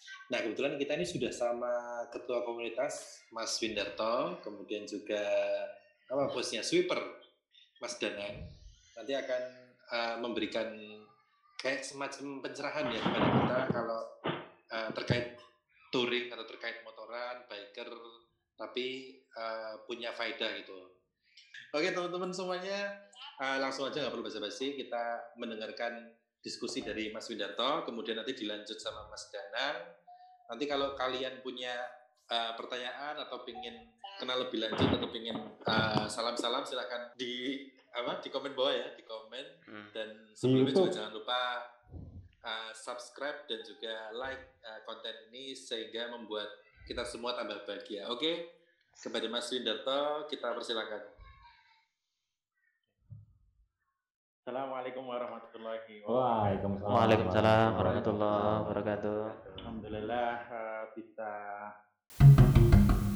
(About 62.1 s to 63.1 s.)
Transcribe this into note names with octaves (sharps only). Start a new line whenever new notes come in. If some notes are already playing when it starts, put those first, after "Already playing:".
C#3
B2
A#2
G2
G2